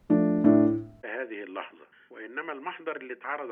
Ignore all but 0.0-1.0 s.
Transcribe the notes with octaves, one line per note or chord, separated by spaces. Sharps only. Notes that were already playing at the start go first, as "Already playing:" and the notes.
F3 A3 D4
A2 A3 D4